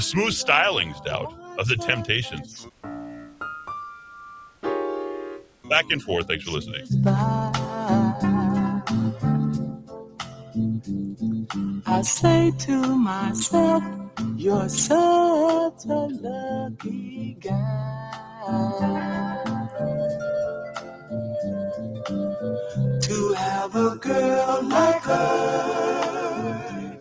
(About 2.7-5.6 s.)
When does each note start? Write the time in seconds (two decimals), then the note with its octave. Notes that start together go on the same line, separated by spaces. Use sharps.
2.84 A#1
3.41 D#6 F6
3.67 D6
4.63 D#4 F4 G4 G#4 A#4 C#5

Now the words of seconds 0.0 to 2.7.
smooth stylings, doubt, of the Temptations.